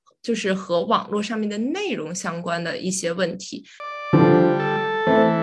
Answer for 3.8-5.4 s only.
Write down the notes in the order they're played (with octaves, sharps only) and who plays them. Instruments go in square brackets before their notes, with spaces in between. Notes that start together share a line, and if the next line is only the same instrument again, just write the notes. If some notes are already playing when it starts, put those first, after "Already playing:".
Already playing: [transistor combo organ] D5
[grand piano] D3 F3 [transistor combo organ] G3
[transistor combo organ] A4
[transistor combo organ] E3 [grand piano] A3 C4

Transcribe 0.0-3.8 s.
就是和网络上面的内容相关的一些问题